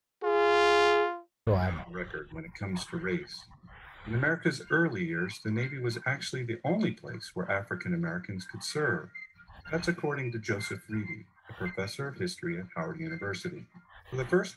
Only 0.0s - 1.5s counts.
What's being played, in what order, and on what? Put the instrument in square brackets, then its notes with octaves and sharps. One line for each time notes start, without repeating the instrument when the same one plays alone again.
[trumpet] F4 [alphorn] G#4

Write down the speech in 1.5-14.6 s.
do I know? record when it comes to race. In America's early years, the Navy was actually the only place where African Americans could serve. That's according to Joseph Reidy, a professor of history at Howard University. For the first